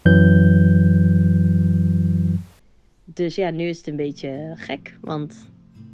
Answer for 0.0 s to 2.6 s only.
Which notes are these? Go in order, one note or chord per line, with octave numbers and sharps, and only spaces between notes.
F#2 E3 F#3 G6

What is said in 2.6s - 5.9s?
Dus ja, nu is het een beetje gek, want